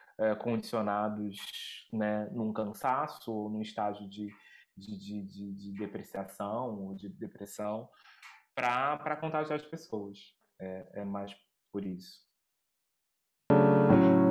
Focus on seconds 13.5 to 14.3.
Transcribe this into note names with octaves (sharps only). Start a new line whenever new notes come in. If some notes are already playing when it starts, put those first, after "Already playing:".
Already playing: C#3 F#3 A3 D4
A2 F#3 C#4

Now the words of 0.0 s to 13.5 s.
é, condicionados né, num cansaço ou num estágio de, de, de, de, de depreciação ou de depressão para contagiar as pessoas. É, é mais por isso.